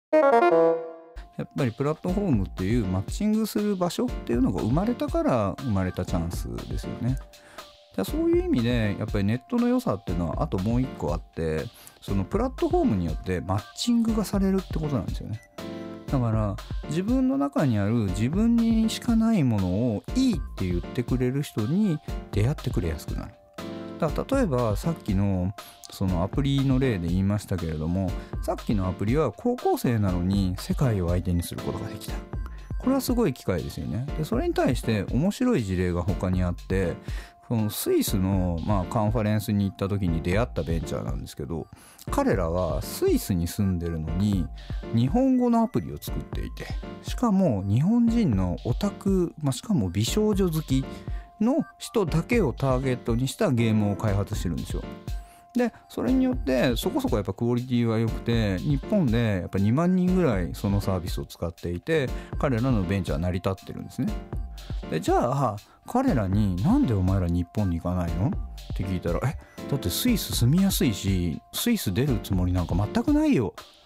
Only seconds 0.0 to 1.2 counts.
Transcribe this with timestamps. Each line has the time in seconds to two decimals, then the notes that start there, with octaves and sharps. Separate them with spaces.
0.13 D#4
0.22 C#4
0.32 A#3
0.42 F4
0.51 E3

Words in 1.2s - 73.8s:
やっぱりプラットフォームっていうマッチングする場所っていうのが生まれたから生まれたチャンスですよね。そういう意味でやっぱりネットの良さっていうのはあともう一個あってそのプラットフォームによってマッチングがされるってことなんですよね。だから自分の中にある自分にしかないものをいいって言ってくれる人に出会ってくれやすくなる。だから例えばさっきのそのアプリの例で言いましたけれどもさっきのアプリは高校生なのに世界を相手にすることができた。これはすごい機会ですよね。でそれに対して面白い事例が他にあってそのスイスの、まあ、カンファレンスに行った時に出会ったベンチャーなんですけど彼らはスイスに住んでるのに日本語のアプリを作っていてしかも日本人のオタク、まあ、しかも美少女好きの人だけをターゲットにしたゲームを開発してるんですよ。でそれによってそこそこやっぱクオリティは良くて日本でやっぱ2万人ぐらいそのサービスを使っていて彼らのベンチャーは成り立ってるんですね。でじゃあ彼らに何でお前ら日本に行かないの？って聞いたらえだってスイス住みやすいしスイス出るつもりなんか全くないよ。